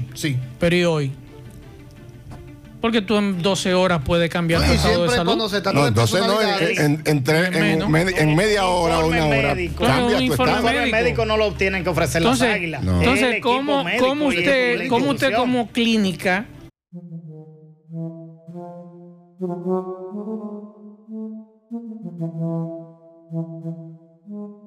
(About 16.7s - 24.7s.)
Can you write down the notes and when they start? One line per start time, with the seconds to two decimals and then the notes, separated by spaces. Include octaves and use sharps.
16.92 F3
17.08 E3
17.24 D#3
17.88 E3
18.47 E3
18.52 F3
19.39 F#3
19.47 F3
19.63 F#3
20.11 G#3
20.25 A3
20.38 G#3
21.07 A3
21.71 A#3
21.86 A3
22.02 F3
22.18 E3
22.34 E3
23.30 E3
23.62 E3
24.26 G#3